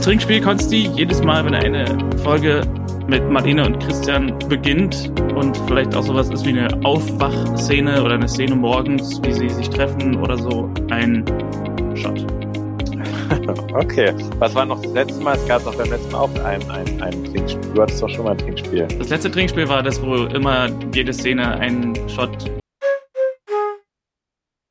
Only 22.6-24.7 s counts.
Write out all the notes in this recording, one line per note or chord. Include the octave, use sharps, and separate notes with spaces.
C#5
C5
G#4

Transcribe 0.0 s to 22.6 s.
Trinkspiel, Konsti. Jedes Mal, wenn eine Folge mit Marlene und Christian beginnt und vielleicht auch sowas ist wie eine Aufwachszene oder eine Szene morgens, wie sie sich treffen oder so, ein Shot. Okay, was war noch das letzte Mal? Es gab doch beim letzten Mal auch ein, ein, ein Trinkspiel. Du hattest doch schon mal ein Trinkspiel. Das letzte Trinkspiel war das, wo immer jede Szene einen Shot